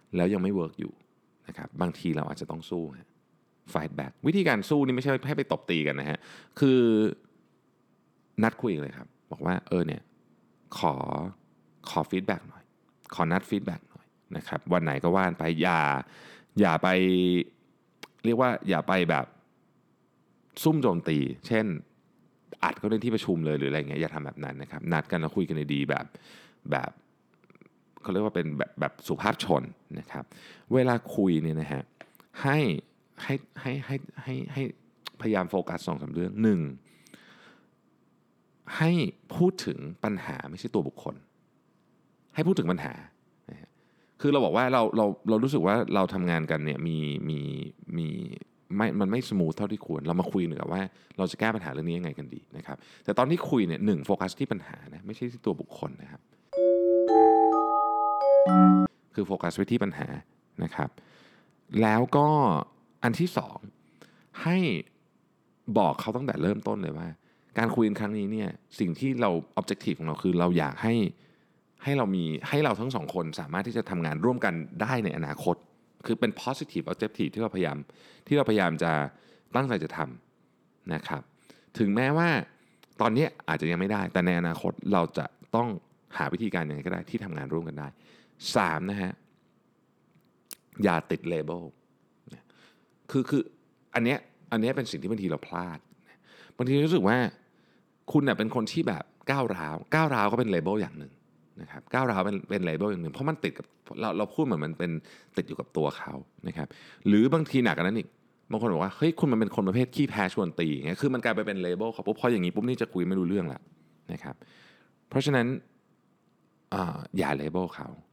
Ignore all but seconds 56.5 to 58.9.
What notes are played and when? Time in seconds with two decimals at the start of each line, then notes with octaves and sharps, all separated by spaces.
56.53 F4 C#5
57.07 E4 A4 G5 G#5
57.52 D5 G#5 D#6
58.21 C#5
58.46 F#3 D4 F#5 E6